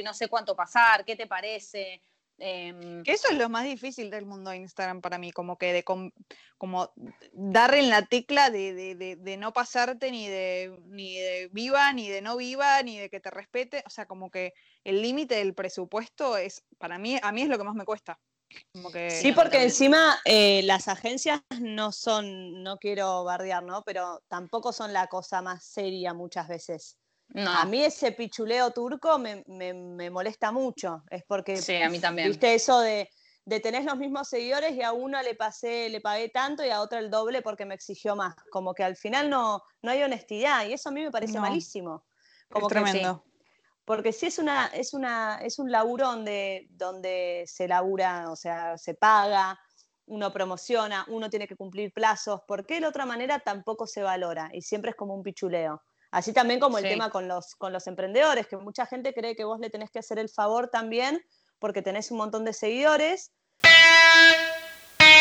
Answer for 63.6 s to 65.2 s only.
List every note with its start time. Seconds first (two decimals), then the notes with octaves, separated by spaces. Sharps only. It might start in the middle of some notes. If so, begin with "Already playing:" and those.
63.65 E4
65.01 D#4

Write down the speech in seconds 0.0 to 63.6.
y no sé cuánto pasar, ¿qué te parece? Em, que eso es lo más difícil del mundo de Instagram para mí, como que de como dar en la tecla de, no pasarte ni de, ni de viva, ni de no viva, ni de que te respete. O sea, como que el límite del presupuesto es, para mí, a mí es lo que más me cuesta sí, porque encima eh, las agencias no son, no quiero bardear, ¿no? Pero tampoco son la cosa más seria muchas veces. A mí ese pichuleo turco me, molesta mucho. Es porque, sí, a mí también. viste eso de, de tener los mismos seguidores y a uno le pasé, le pagué tanto y a otro el doble porque me exigió más. Como que al final no, no hay honestidad y eso a mí me parece malísimo. Como es tremendo porque si es una, es una, es un laburo donde, donde se labura, o sea, se paga, uno promociona, uno tiene que cumplir plazos, ¿por qué de otra manera tampoco se valora? Y siempre es como un pichuleo. Así también como el tema con los, con los emprendedores, que mucha gente cree que vos le tenés que hacer el favor también porque tenés un montón de seguidores